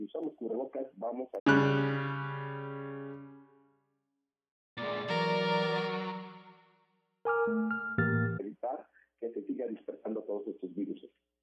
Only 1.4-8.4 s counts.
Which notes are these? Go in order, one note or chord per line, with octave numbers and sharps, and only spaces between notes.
C#3 G3 F#6
A#2 G#3 D5 D6
E3 F#3 A#4
A#4 G#5 D6 F6
A3
F6
A2 E3 A#3 G4 F6 A6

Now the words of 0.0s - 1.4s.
usamos cubrebocas vamos a